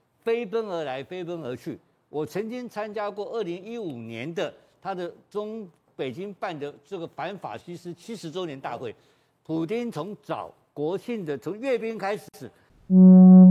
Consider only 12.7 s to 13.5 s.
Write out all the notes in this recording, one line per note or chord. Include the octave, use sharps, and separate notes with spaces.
F#3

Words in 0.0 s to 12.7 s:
飞奔而来，飞奔而去。我曾经参加过二零一五年的他的中北京办的这个反法西斯七十周年大会。普丁从早国庆的从阅兵开始，